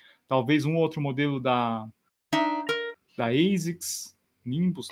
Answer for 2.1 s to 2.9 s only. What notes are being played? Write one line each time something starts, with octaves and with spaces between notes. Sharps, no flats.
D4 D#4 E5
A#4